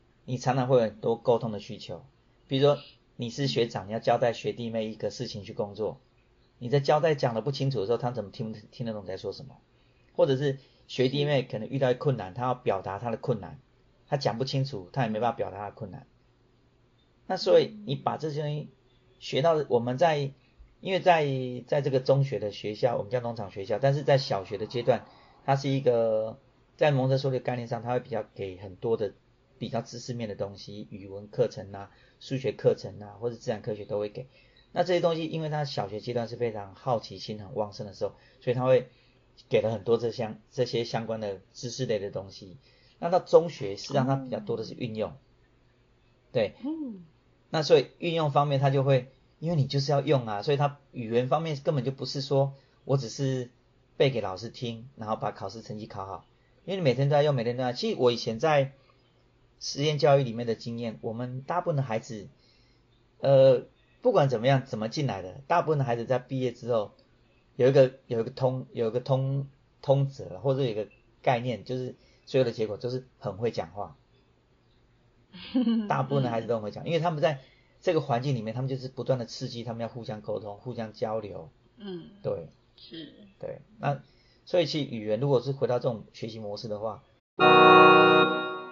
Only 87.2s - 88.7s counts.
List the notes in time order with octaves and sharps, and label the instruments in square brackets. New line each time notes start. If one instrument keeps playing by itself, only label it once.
[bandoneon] B2 D#3 F#3 F#4 D#6 F6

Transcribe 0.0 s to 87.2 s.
你常常会有很多沟通的需求。比如说你是学长，你要交代学弟妹一个事情去工作，你在交代讲的不清楚的时候，他怎么听听得懂在说什么？或者是学弟妹可能遇到困难，他要表达他的困难，他讲不清楚，他也没办法表达他的困难。那所以你把这些东西学到，我们在因为在在这个中学的学校，我们叫农场学校，但是在小学的阶段，它是一个在蒙特梭利概念上，它会比较给很多的。比较知识面的东西，语文课程啊、数学课程啊，或者自然科学都会给。那这些东西，因为他小学阶段是非常好奇心很旺盛的时候，所以他会给了很多这相这些相关的知识类的东西。那到中学，实际上它比较多的是运用。对，嗯。那所以运用方面，他就会，因为你就是要用啊，所以他语言方面根本就不是说我只是背给老师听，然后把考试成绩考好，因为你每天都要用，每天都要。其实我以前在实验教育里面的经验，我们大部分的孩子，呃，不管怎么样，怎么进来的，大部分的孩子在毕业之后，有一个有一个通有一个通通则，或者有一个概念，就是所有的结果都是很会讲话。大部分的孩子都很会讲，因为他们在这个环境里面，他们就是不断的刺激，他们要互相沟通、互相交流。嗯，对，是，对。那所以其实语言如果是回到这种学习模式的话，